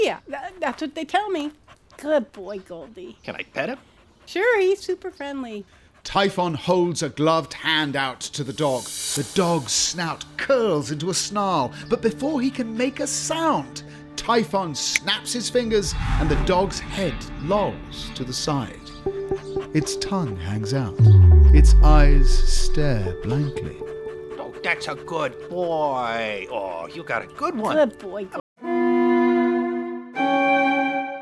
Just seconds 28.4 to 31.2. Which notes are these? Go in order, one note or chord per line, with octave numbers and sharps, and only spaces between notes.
B3 F4
C#4 G5